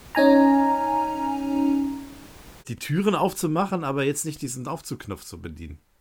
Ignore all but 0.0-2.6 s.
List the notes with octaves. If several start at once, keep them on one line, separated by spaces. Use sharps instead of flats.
C#4 D#4 G#5 A#5